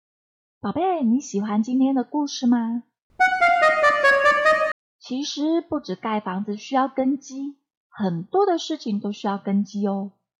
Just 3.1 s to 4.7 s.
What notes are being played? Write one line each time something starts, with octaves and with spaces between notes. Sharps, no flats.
F#5
F5
D#5
D5
C#5
D5
D#5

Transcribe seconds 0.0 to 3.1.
宝贝，你喜欢今天的故事吗？